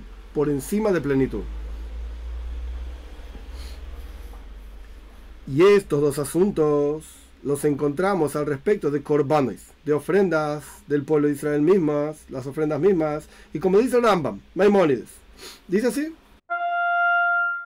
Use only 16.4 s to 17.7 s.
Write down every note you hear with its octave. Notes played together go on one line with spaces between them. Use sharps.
F5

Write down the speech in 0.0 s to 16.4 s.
por encima de plenitud. Y estos dos asuntos los encontramos al respecto de corbanes, de ofrendas del pueblo de Israel mismas, las ofrendas mismas, y como dice Rambam, Maimónides, dice así,